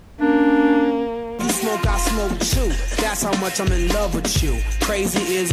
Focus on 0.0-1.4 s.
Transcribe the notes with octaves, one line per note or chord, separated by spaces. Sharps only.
A#3 C#4 D4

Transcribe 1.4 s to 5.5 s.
you smoke, I smoke too. That's how much I'm in love with you. Crazy is